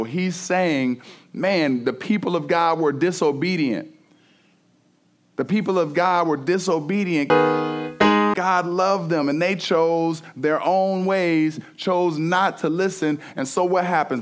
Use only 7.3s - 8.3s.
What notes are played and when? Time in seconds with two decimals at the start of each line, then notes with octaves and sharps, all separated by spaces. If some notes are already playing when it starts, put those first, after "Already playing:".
Already playing: D#3 B3 G#4 B4
8.00 G#3 D#4 G#4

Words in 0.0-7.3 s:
He's saying, man, the people of God were disobedient. The people of God were disobedient.